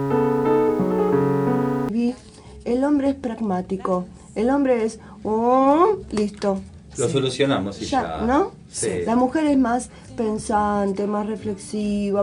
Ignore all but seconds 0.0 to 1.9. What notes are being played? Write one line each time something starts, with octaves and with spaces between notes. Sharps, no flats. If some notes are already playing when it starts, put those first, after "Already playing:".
Already playing: C#3
B3 A4
D#4 A4
G#4
F#3
A4
G#4
C#3 A4
B3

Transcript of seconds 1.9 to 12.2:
vi. El hombre es pragmático. El hombre es, oh, listo. Lo solucionamos y ya. Ya, ¿no? Sí. La mujer es más pensante, más reflexiva,